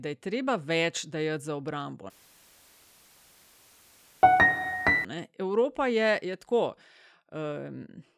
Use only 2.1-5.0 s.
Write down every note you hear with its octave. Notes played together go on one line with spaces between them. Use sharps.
F#5
A#6
B6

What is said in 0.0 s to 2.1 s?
da je treba več dajati za obrambo.